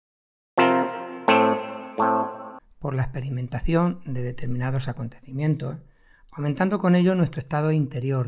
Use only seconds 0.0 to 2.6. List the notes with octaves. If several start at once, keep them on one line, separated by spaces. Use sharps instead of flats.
C3 F3 C4 F4 A#4
A2 A3 C4
A2 A3 C4